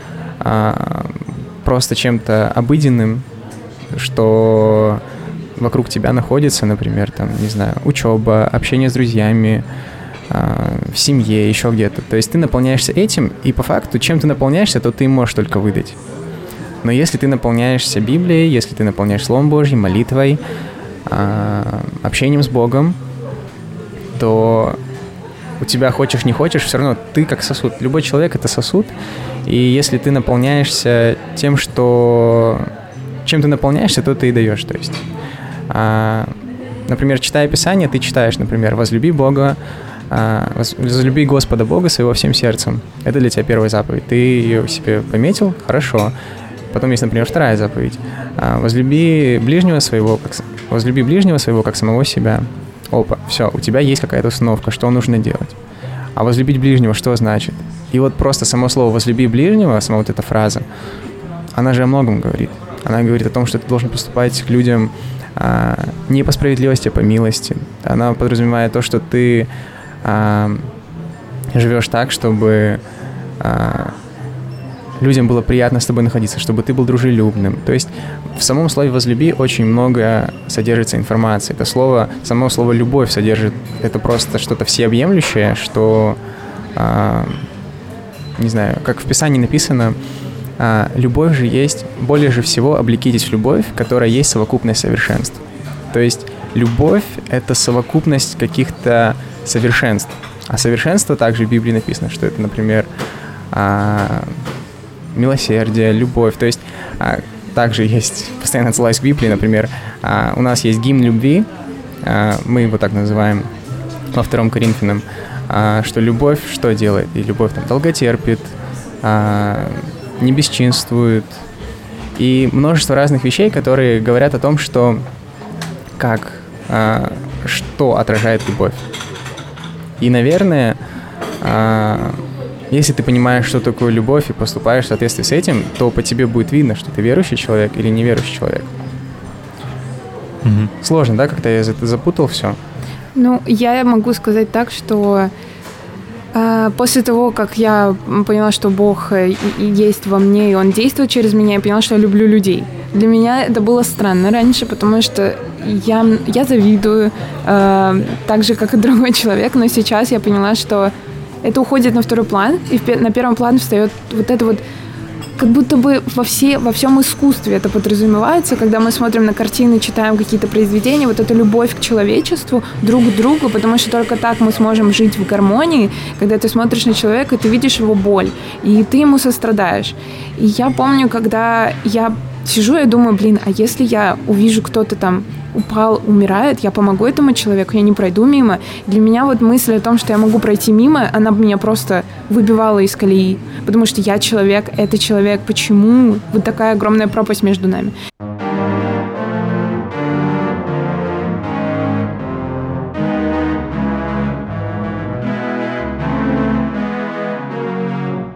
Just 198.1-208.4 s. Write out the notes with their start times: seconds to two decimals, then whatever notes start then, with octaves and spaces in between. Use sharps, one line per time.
198.20 G#2
198.39 D#3 G3 A#3 D4
198.58 G#2
198.77 D#3 G3 A#3 D4
198.96 A#2
199.15 F3 A3
199.34 A#2
199.53 F3 A3
199.72 G2
199.91 D3 F#3 A#3 D4
200.09 G2
200.28 D3 F#3 A#3 D4
200.48 F2
200.66 D3 F3 A#3
200.85 F2
201.05 D3 F3 A#3
201.24 G#2
201.43 D#3 G#3 C#4
201.61 G#2
201.81 D#3 G#3 C#4
202.00 G1
202.18 F2 C3
202.37 G1
202.56 F2 C3
202.75 D#2
202.94 D#3 G#3 B3 D#4
203.13 D#2
203.32 D#3 G#3 B3 D#4
203.51 C#2
203.70 C#3 E3 G#3
203.89 C#2
204.08 C#3 E3 G#3
204.27 A#1
204.46 G#2 E3
204.65 A#1
204.84 G#2 E3
205.03 B2
205.21 G#3 B3 E4
205.41 B2
205.60 G#3 B3 E4
205.79 C#2
205.98 C#3 E3 A3 C4
206.17 C#2
206.36 C#3 E3 A3 C4
206.55 E3
206.74 G#3 B3
206.93 E3
207.12 G#3 B3
207.31 C#3
207.50 F#3 A#3
207.69 C#3
207.88 F#3 A#3
208.06 A#1